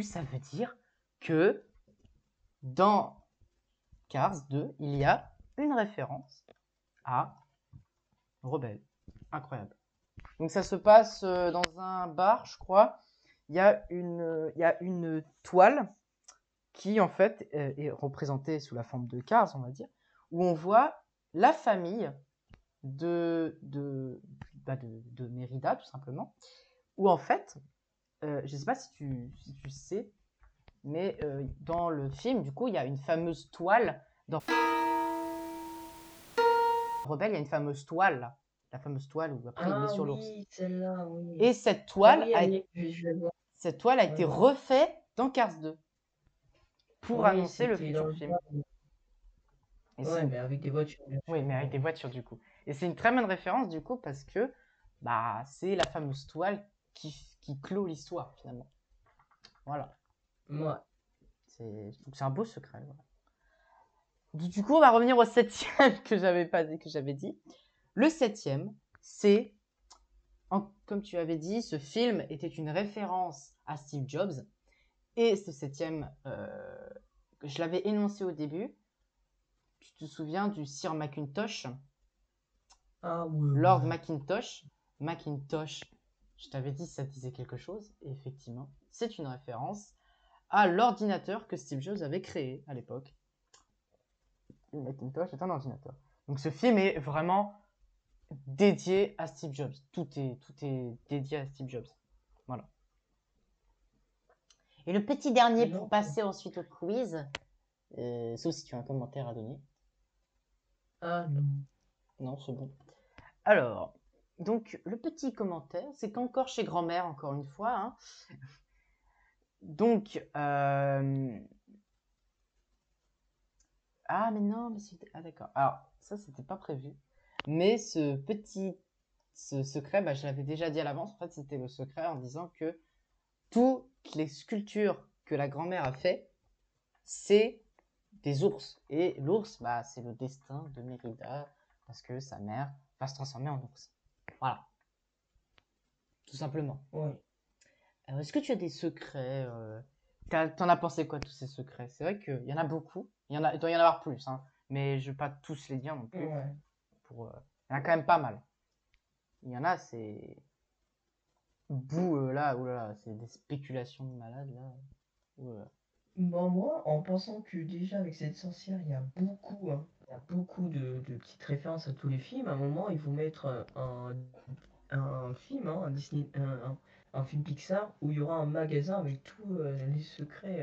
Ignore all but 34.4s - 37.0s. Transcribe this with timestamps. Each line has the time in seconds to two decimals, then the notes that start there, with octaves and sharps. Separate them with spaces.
34.48 E4 A#4 D#6
36.38 A#4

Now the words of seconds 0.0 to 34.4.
ça veut dire que dans Cars 2, il y a une référence à Rebelle. Incroyable. Donc ça se passe euh, dans un bar, je crois. Il y a une, il y a une toile qui en fait euh, est représentée sous la forme de Cars, on va dire, où on voit la famille de de bah, de, Mérida tout simplement, où en fait, euh, je sais pas si tu si tu sais, mais dans le film, du coup, il y a une fameuse toile dans